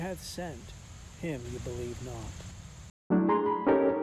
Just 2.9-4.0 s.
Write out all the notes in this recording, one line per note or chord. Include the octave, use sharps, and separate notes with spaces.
F#3 A3 D4 E4
G#4 A#5 C6
B5
C#4 D#4 G4 A4 A#4 C#5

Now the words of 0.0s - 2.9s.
hath sent, him ye believe not.